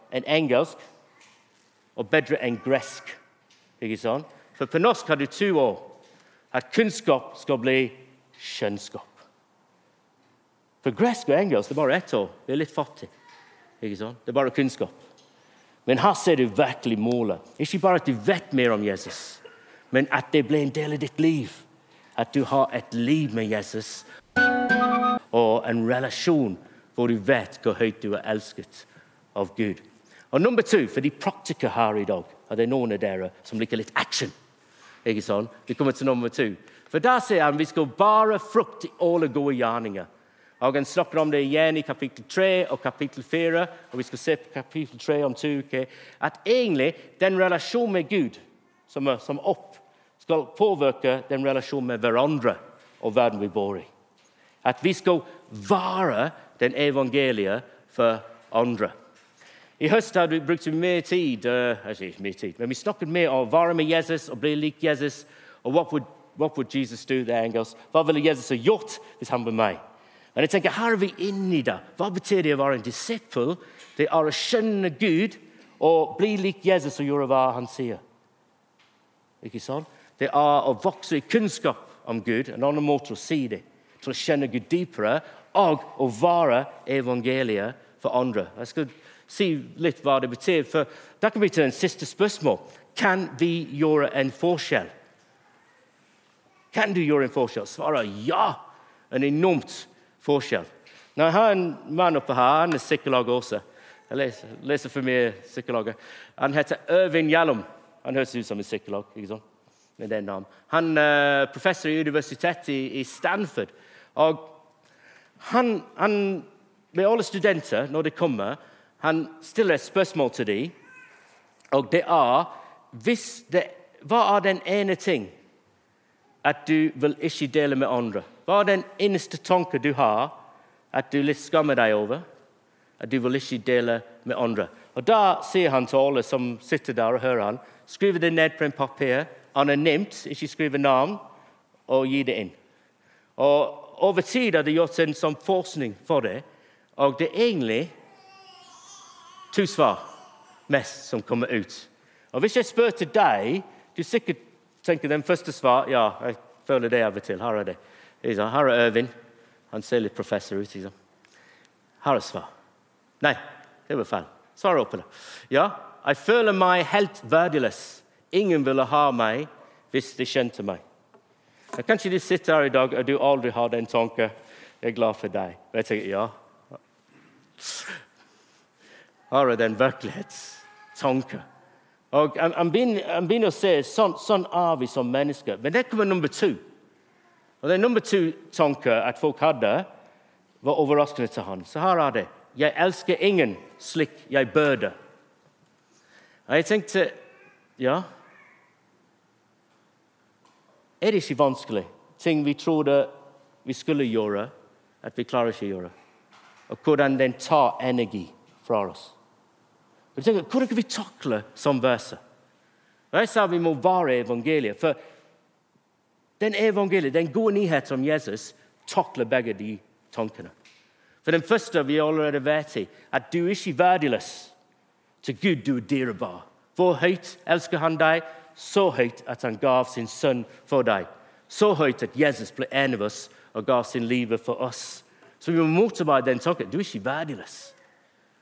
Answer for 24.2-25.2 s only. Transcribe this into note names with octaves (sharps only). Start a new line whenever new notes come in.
B3 C#4 F#6
A3 B3 G6
D#6
D6
D#6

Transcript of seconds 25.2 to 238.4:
og en relasjon hvor du vet hvor høyt du er elsket av Gud. Og nummer to, for de praktikere her i dag, er det noen av dere som liker litt action. Ikke sånn? Vi kommer til nummer to. For der sier han vi skal bare frukt i alle gode gjerninger. Og Han snakker om det igjen i kapittel 3 og kapittel 4. Og vi skal se på kapittel 3 om to uker. At egentlig den relasjonen med Gud som er som opp, skal påvirke den relasjonen med hverandre og verden vi bor i. At vi skal være den evangeliet for andre. I høst har vi brukt mer tid uh, tid, men vi snakket mer om å være med Jesus og bli lik Jesus. Og hva what would Jesus do there? Hva ville Jesus ha gjort hvis han var meg? Men jeg tenker, Her er vi inne i det. Hva betyr det å være en disippel? Det er å skjønne Gud og bli lik Jesus og gjøre hva han sier. Ikke sant? Det er å vokse i kunnskap om Gud, en annen måte å si det. Til å kjenne Gud dypere og å være evangeliet for andre. Jeg skal si litt hva det betyr, for da kan vi til en siste spørsmål. Kan vi gjøre en forskjell? Kan du gjøre en forskjell? Svaret ja. En enormt forskjell. Når jeg har en mann oppe her. Han er sykkellager også. Jeg leser, leser for mye sykkellager. Han heter Øvin Gjellum. Han høres ut som en sykkellag. ikke sant? Med den navn. Han er professor i universitetet i, Stanford. Og han, han, med alle studenter, når de kommer, han stiller et spørsmål til dem. Og det er det, Hva er den ene ting at du vil ikke dele med andre? Hva er den eneste tanken du har at du litt skammer deg over? At du vil ikke dele med andre? Og Da sier han til alle som sitter der og hører han, skriv det ned på en papir, anonymt, ikke skriv navn, og gi det inn. Og Over tid har det gjort en sånn forskning for det, og det er egentlig to svar mest som kommer ut. Og Hvis jeg spør til deg Du sikkert tenker den første svar ja, jeg føler det av og til. Her er det. Her er Øyvind. Han ser litt professor ut. Liksom. Her er svar. Nei, det var feil. Svar oppe. Ja, jeg føler meg helt verdiløs. Ingen ville ha meg hvis de kjente meg. Kanskje du sitter her i dag og du aldri har den tanken. Jeg er glad for deg. Og jeg tenker, ja. Her er den virkelighetstanken. Og Han begynner, å se sånn, sånn er vi som mennesker. Men det kommer nummer to. Og Den nummer to-tanken at folk hadde, var overraskende til han. Så her er det. Jeg elsker ingen slik jeg burde. Og jeg tenkte ja Er det ikke vanskelig? Ting vi trodde vi skulle gjøre, at vi klarer ikke å gjøre. Og hvordan den tar energi fra oss. Jeg tenker, Hvordan kan vi takle sånn verset? Jeg sa vi må være evangeliet. For den evangeliet, den gode nyheten om Jesus, takler begge de tankene. For Den første vi allerede vet i, at du ikke er verdiløs. Til Gud du er dyrebar. Hvor høyt elsker han deg? Så høyt at han gav sin sønn for deg. Så høyt at Jesus ble en av oss og gav sin liv for oss. Så vi må motarbeide den tanken. Du er ikke verdiløs.